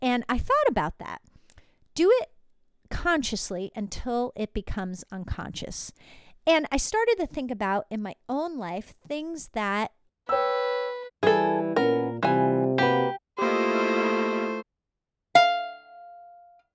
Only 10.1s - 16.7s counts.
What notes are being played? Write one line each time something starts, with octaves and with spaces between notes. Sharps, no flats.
B4 C#5 G5 E6
E3 G3 G#4 A4
A#2 B3 C#4 A#4
C3 E3 G3 F4 G#5
A#3 F#4 G4 B4
A3 A#3 E4 F4 G4 C5 D#5
F5